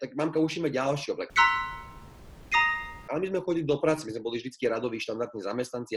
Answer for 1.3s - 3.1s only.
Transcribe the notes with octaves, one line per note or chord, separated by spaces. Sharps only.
A#5 C6 E6 F#6 B6 C#7
A#5 D#6 A#6 C7 D#7